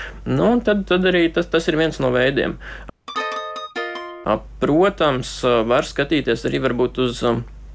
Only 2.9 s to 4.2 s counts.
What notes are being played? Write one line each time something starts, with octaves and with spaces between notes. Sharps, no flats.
D6
A4 C5 D#5 D#6
D6
D#6
D#6
F4 A#4 D#5
C6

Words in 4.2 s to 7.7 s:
Protams, var skatīties arī varbūt uz